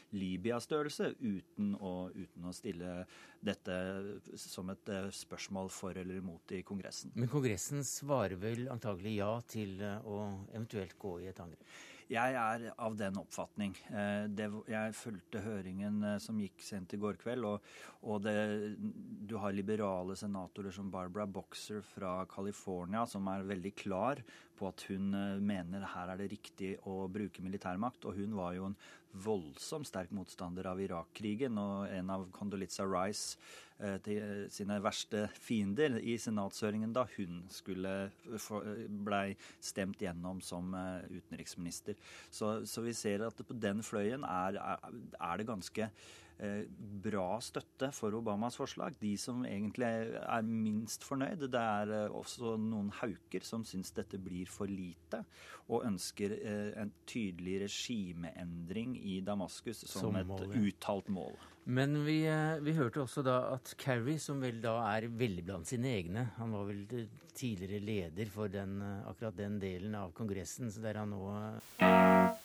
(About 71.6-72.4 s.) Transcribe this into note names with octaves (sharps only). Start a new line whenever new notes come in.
F#2 A#3 E5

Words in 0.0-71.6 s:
Libya-størrelse uten, uten, å stille dette som et eh, spørsmål for eller imot i Kongressen. Men Kongressen svarer vel antagelig ja til eh, å eventuelt gå i et angrep? Jeg er av den oppfatning. Eh, det, jeg fulgte høringen som gikk sent i går kveld, og, og det, du har liberale senatorer som Barbara Boxer fra California, som er veldig klar på at hun mener her er det riktig å bruke militærmakt. Og hun var jo en voldsomt sterk motstander av Irak-krigen og en av Condoleezza Rice eh, til sine verste fiender i senatshøringen da hun skulle blei stemt gjennom som eh, utenriksminister. Så, så, vi ser at på den fløyen er, er det ganske Eh, bra støtte for Obamas forslag. De som egentlig er minst fornøyd, det er eh, også noen hauker som syns dette blir for lite, og ønsker eh, en tydelig regimeendring i Damaskus som, som et uttalt mål. Men vi, vi, hørte også da at Kerry, som vel da er veldig blant sine egne Han var vel tidligere leder for den, akkurat den delen av Kongressen der han nå,